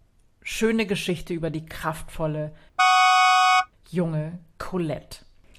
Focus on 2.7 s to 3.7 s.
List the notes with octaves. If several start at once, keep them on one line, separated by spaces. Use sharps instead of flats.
F#5 C#6 D#6